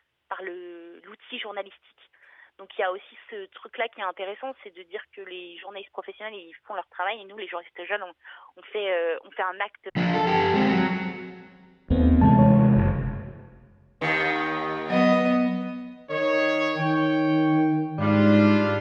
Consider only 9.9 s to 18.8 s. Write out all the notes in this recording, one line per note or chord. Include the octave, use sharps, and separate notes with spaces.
F3 D4
A4
G4 A4
G#3 C4
F#3
D#2 A3 B3 C4
C3 E3 G#3 A3 A5
C#5
F#1
D#2 D#3
F#3 B3 D#5
D#3 C#5
D#3 C#5 G5
G#2 G3 D4 F4